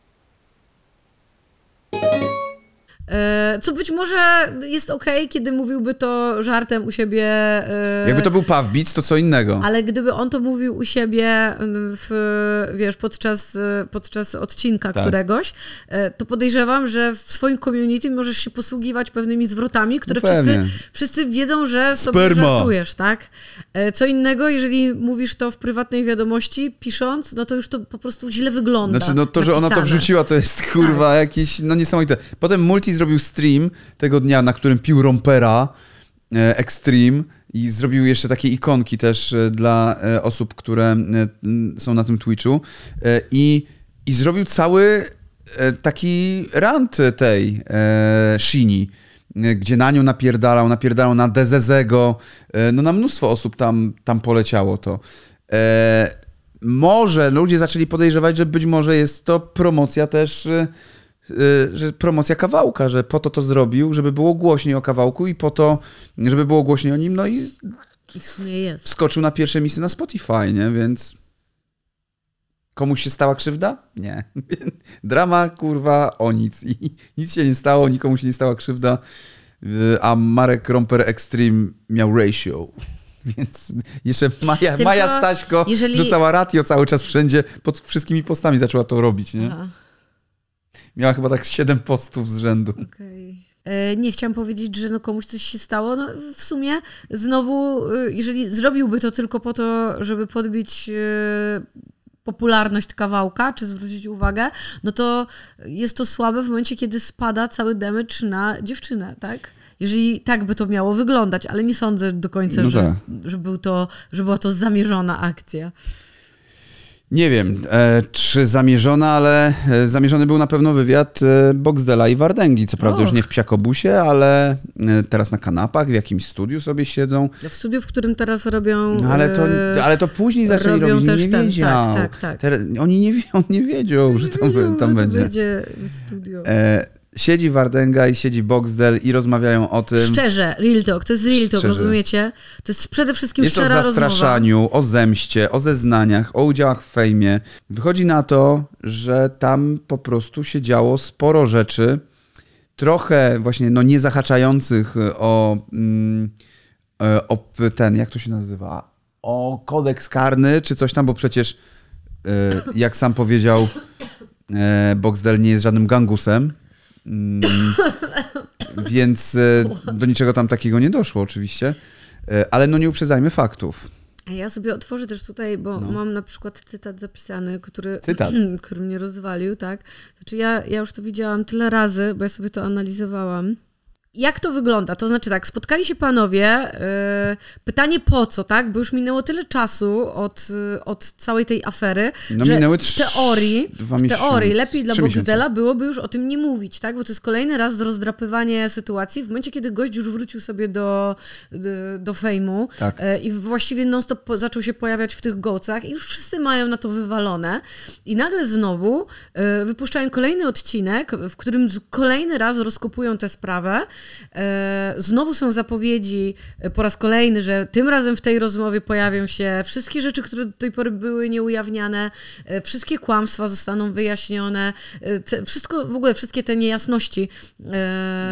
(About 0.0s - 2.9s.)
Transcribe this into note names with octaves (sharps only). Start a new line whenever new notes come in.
G#4
D#5
C#4
C#5